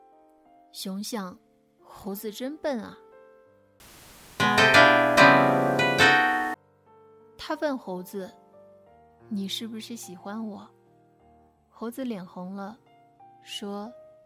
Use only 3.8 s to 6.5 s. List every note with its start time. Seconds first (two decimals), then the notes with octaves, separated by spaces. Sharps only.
4.40 B2 G#3
4.58 C3 A4 D#5 G5
4.74 B2 D4 E4 G#4 F5 G5
5.17 C#3 F3 G3 B3 C4 E4
5.79 B4
5.98 D#4 F#4 A4 G5